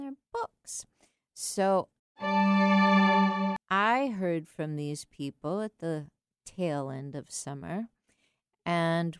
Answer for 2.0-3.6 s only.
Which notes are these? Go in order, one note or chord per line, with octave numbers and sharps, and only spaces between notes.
G3 D5 A5